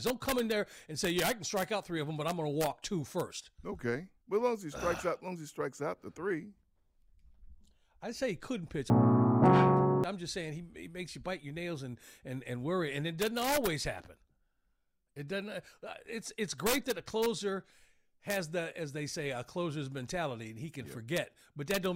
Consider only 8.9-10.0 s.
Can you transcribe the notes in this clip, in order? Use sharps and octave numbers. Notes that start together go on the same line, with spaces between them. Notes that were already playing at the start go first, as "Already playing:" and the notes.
Already playing: B1 A2 F#3 C#4
C#2 C#3 F#3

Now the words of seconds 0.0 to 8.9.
Don't come in there and say, "Yeah, I can strike out three of them, but I'm going to walk two first. Okay. Well, as long as he strikes out, as long as he strikes out the three. I say he couldn't pitch.